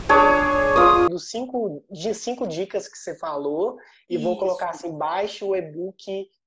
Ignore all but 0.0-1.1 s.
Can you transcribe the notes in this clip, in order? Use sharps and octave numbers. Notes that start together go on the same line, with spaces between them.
D4 G#4 C#5
F4 D6 D#6